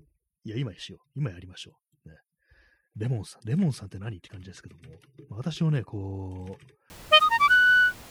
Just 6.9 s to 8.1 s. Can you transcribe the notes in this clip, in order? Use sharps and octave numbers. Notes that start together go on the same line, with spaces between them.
D#5
D#6
A#5
D6
F#6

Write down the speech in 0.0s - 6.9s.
いや、今にしよう。今やりましょう。ねレモンさん、レモンさんって何って感じですけども、私もね、こう、